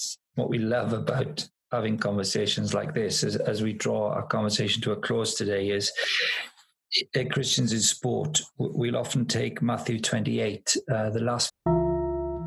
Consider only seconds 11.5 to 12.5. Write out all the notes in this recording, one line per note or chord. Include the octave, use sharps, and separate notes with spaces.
C#2 E3 F4 E5 A#5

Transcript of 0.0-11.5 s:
what we love about having conversations like this as, as we draw our conversation to a close today is Christians in sport, we'll often take Matthew 28, uh, the last